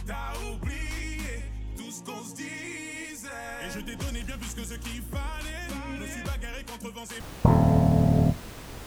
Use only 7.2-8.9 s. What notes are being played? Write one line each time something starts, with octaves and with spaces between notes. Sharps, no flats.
D#1 F2